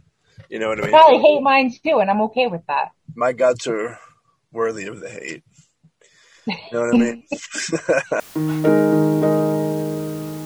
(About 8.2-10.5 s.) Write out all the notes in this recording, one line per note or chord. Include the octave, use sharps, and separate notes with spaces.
D#3
G#3 D#4 A#4 D#5
D#3
G#3 D#4 A#4 D#5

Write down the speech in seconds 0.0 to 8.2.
You know what I mean? Probably hate mine too, and I'm okay with that. My guts are worthy of the hate. You know what I mean?